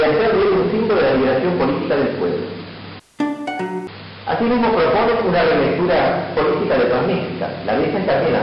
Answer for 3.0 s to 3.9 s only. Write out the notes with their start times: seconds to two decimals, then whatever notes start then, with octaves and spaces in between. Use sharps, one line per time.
3.20 D4
3.47 F#5
3.59 F#3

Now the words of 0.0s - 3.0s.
hacer un símbolo de la liberación política del pueblo.